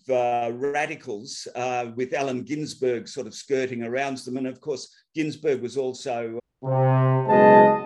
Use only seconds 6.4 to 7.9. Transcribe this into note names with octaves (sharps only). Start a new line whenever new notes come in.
C3
F#1 B2 G#3 D#5 A5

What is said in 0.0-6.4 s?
uh, radicals uh, with Allen Ginsberg sort of skirting around them. And of course, Ginsberg was also